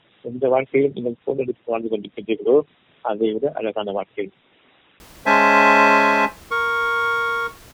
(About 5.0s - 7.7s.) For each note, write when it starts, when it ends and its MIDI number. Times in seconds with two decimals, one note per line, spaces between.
5.26 6.25 56
5.26 6.25 61
5.26 6.25 72
5.26 6.25 76
5.26 6.25 80
5.26 6.25 81
6.51 7.47 70
6.51 7.47 85